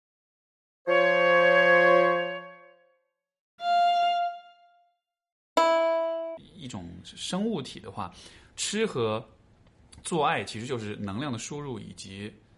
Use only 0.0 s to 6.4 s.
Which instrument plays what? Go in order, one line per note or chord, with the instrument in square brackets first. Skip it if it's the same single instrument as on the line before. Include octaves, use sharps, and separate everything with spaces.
[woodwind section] F3 C5 C#5
[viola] F5
[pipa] E4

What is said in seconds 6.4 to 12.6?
一种生物体的话，吃和做爱其实就是能量的输入以及